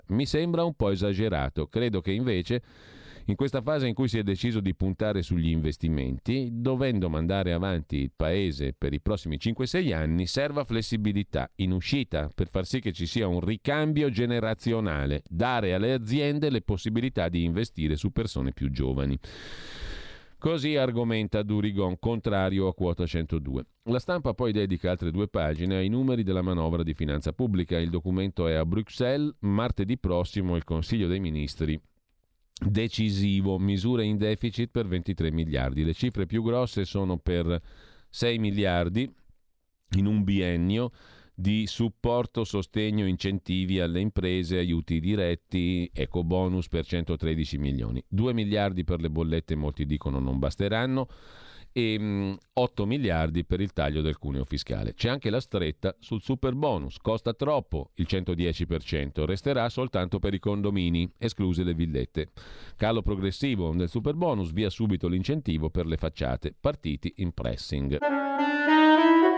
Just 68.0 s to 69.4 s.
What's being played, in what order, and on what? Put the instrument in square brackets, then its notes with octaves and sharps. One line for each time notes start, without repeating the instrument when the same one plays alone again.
[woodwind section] D4
C#4
D4
D#4
E4
F#4